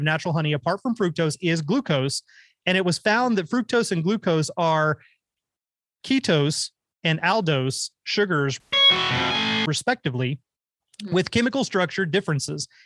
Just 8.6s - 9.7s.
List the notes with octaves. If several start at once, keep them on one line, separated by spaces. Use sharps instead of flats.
C#5
E3 F#4
F2 B2
A3 G#5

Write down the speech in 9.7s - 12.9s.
respectively, Mhm. with chemical structure differences